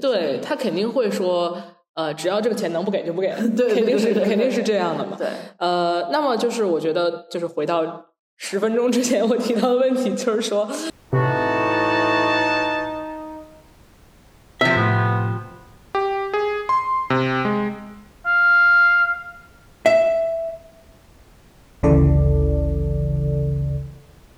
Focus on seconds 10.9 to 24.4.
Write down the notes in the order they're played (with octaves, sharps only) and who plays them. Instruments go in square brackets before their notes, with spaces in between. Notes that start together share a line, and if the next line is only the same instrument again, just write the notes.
[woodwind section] A2 E3 F#4 [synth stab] C3 [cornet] D#4 [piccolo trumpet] A5
[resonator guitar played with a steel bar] C3 F3 [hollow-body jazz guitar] E5
[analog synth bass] A2 [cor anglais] B3
[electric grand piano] G4
G#4
C6
C3
G#3
[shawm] F5
[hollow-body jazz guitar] E5
[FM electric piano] G#1 D2 C#3 E3 A4 D5